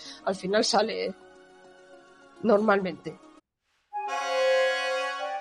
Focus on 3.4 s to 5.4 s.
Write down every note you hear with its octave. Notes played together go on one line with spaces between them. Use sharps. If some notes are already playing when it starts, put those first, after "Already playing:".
G4 G#5
C#4 C5 F5 F#5 G#5
D5 G5